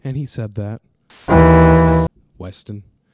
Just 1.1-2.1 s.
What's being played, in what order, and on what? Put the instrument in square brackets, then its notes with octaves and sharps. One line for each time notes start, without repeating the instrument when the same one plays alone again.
[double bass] D#2 E3